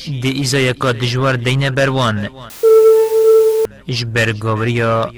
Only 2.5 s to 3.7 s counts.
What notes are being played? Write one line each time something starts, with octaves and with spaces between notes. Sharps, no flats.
A4
A4